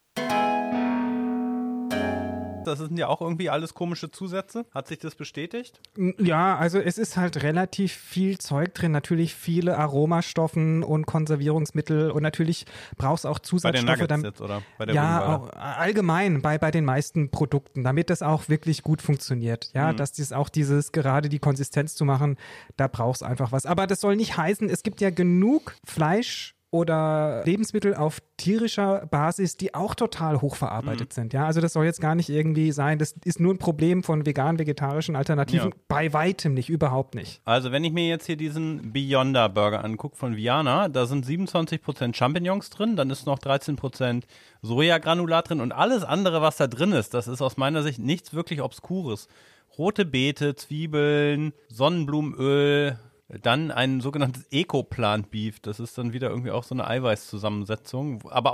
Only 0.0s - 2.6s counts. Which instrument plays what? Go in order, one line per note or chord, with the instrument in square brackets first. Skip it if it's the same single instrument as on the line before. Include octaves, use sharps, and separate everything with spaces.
[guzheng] A3 B3 C6
[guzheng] G#3 E4 G#4 [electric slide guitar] G#5
[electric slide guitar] B3 A4
[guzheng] F#2 G#3 G5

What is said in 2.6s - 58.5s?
Das sind ja auch irgendwie alles komische Zusätze. Hat sich das bestätigt? Ja, also es ist halt relativ viel Zeug drin, natürlich viele Aromastoffen und Konservierungsmittel und natürlich brauchst auch Bei den Zusatzstoffe. Nuggets jetzt, oder? Bei der ja, auch allgemein bei, bei den meisten Produkten, damit das auch wirklich gut funktioniert. Ja, Mhm. dass dies auch dieses, gerade die Konsistenz zu machen, da brauchst einfach was. Aber das soll nicht heißen, es gibt ja genug Fleisch oder Lebensmittel auf tierischer Basis, die auch total hochverarbeitet Mhm. sind. Ja, also das soll jetzt gar nicht irgendwie sein, das ist nur ein Problem von vegan-vegetarischen Alternativen. Ja. Bei weitem nicht, überhaupt nicht. Also, wenn ich mir jetzt hier diesen Beyonder Burger angucke von Viana, da sind 27% Champignons drin, dann ist noch 13% Sojagranulat drin und alles andere, was da drin ist, das ist aus meiner Sicht nichts wirklich Obskures. Rote Beete, Zwiebeln, Sonnenblumenöl, dann ein sogenanntes Eco-Plant Beef, das ist dann wieder irgendwie auch so eine Eiweißzusammensetzung, aber